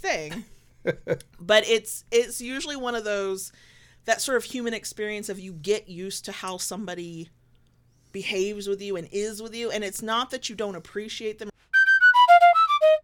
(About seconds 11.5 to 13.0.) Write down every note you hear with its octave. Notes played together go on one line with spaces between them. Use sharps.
G6
G6
F#6
B5
F5
F5
E6
D6
D#5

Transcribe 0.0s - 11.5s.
thing but it's it's usually one of those that sort of human experience of you get used to how somebody behaves with you and is with you and it's not that you don't appreciate them